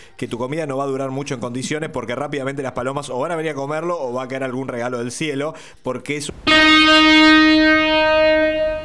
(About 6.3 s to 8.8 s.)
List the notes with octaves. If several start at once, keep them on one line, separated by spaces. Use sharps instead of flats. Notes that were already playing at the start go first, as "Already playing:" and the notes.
D#4 D#5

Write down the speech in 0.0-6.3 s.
que tu comida no va a durar mucho en condiciones porque rápidamente las palomas o van a venir a comerlo o va a caer algún regalo del cielo porque es